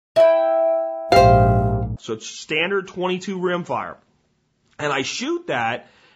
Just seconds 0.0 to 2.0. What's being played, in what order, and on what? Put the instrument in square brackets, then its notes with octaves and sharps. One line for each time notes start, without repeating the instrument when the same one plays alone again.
[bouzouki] E4 G5
[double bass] A#1 G#2 [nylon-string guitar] G4 C5 [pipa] F5